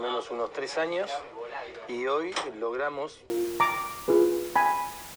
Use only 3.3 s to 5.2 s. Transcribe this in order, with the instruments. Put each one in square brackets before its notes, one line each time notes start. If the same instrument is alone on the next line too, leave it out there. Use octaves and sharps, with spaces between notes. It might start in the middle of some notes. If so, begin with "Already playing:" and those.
Already playing: [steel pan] F4 A#4
A#5 D6
F4 G#4 B4
G#5 B5